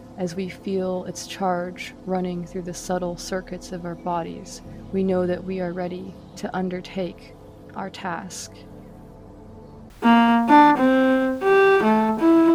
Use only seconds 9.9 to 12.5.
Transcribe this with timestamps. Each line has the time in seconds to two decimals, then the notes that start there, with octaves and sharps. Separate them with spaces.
10.03 A#3
10.49 D4
10.78 C4
11.43 G4
11.84 A3
12.20 E4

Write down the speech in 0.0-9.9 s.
as we feel its charge running through the subtle circuits of our bodies. We know that we are ready to undertake our task.